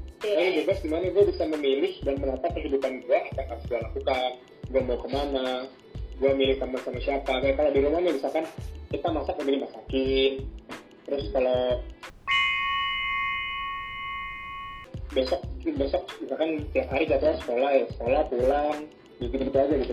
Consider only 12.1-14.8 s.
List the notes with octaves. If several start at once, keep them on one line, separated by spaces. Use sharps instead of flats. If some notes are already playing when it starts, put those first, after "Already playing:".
C#6 A#6 C7 C#7 D#7 F#7